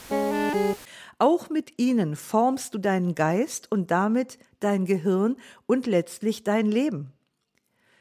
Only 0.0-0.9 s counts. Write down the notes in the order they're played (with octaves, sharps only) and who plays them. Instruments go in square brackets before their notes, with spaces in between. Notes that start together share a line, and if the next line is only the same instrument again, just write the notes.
[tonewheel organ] G#3 [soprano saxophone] C#4
[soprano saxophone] D4
[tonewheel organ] G3 [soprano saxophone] G#4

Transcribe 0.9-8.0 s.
Auch mit ihnen formst du deinen Geist und damit dein Gehirn und letztlich dein Leben.